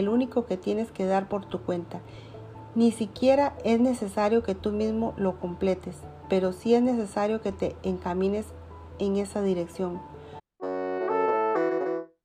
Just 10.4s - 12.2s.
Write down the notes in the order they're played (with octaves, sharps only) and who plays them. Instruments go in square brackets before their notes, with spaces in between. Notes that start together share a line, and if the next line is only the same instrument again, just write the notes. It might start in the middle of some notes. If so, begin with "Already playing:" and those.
[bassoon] F#2 [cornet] F#4
[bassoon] A2
[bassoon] F#2 [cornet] A4
[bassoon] B2
A2
[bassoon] E3 [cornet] F#4
[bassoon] E3
C#3
E3